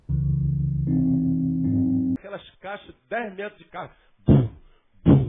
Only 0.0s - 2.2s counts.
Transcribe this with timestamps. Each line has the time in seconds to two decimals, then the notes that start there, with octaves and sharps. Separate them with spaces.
0.09 C#2 C#3 E3
0.87 C3 E3 C4 D#4
1.64 G#2 F#3 C4 D#4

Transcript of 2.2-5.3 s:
Aquelas caixas, 10 metros de carro.